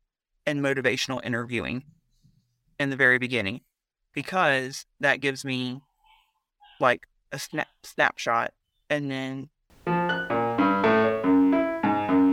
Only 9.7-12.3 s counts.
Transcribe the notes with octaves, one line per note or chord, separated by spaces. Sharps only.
F3
F#6
A#2
G2
A2
C#5
F#2
E4
G#2
F#2